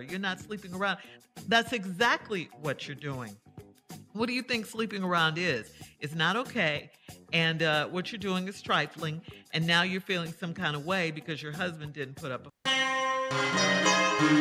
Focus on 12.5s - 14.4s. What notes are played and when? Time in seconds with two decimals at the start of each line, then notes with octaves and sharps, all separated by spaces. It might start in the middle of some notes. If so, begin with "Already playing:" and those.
12.65 C4
13.31 C3
13.53 F#2 D#5
13.83 E4 G#4 C5
14.19 D3